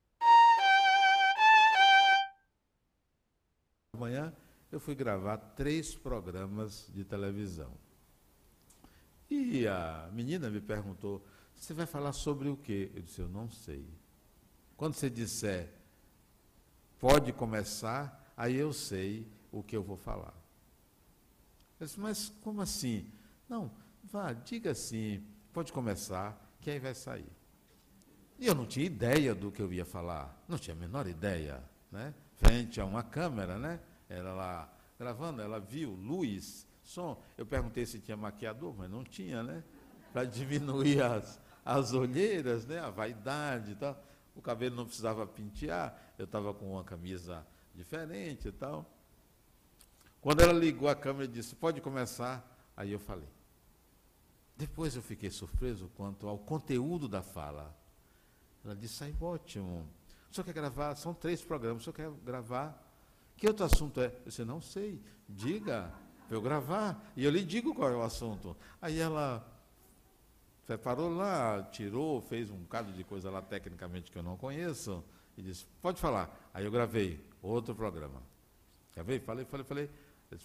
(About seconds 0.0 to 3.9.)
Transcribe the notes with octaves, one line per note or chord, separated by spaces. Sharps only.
A#5
G5
A5
G5